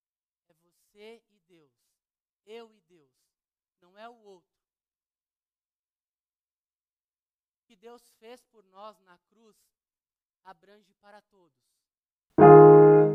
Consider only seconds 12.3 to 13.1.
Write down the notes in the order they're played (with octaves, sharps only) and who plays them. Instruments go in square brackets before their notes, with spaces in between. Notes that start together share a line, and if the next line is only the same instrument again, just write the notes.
[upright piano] D#3 G#3 F4 G#4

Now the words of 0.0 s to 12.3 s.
É você e Deus. Eu e Deus. Não é o outro. O que Deus fez por nós na cruz abrange para todos.